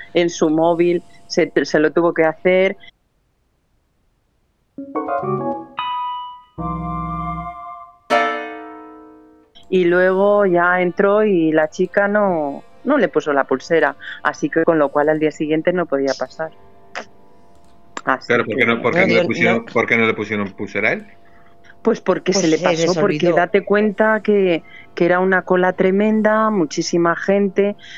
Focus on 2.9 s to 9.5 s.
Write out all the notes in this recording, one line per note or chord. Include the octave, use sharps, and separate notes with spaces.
C#4
D#4 A4 A#4 C5 F#5 C#6
C#5 D5 F5 F#5 C6 D#6
C#3 G#3 F#4 G4 C#6 D6
B3 E4 C#5 G#5
B5 D#6
B1 E3 D#4 F5 C6 D6
B3 D#4 A4 D5 F5 F#5